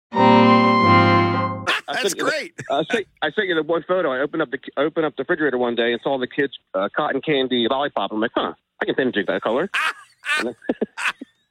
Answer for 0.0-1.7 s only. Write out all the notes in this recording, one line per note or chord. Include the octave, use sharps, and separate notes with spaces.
A#2 G3 C4 A#5
C6
G#2 F3 C4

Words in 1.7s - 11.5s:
I, I That's sent you the- great. I sent, I sent you the one photo. I opened up the opened up the refrigerator one day and saw the kids uh, cotton candy lollipop. I'm like, huh, I can paint a jig that color. and, then,